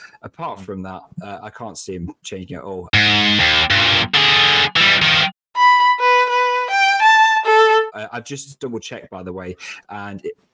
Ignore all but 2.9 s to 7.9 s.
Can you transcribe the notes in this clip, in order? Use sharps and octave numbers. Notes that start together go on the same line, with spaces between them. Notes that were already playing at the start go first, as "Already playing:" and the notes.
G#2
D#2
G2 A#2
D3 G#4
E3 G3
D#3 F3
B5
B4
B4
G5
A5
A4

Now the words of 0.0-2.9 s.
apart mm. from that, uh, I can't see him changing at all.